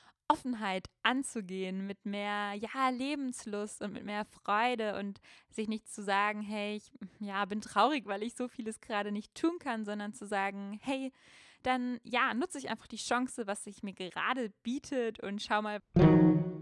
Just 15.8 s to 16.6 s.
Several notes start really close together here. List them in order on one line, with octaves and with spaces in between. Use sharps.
F3 F#3 D#3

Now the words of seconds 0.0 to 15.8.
Offenheit anzugehen, mit mehr ja, Lebenslust und mit mehr Freude und sich nicht zu sagen, hey, ich ja, bin traurig, weil ich so vieles gerade nicht tun kann, sondern zu sagen, hey, dann ja, nutze ich einfach die Chance, was sich mir gerade bietet und schau mal,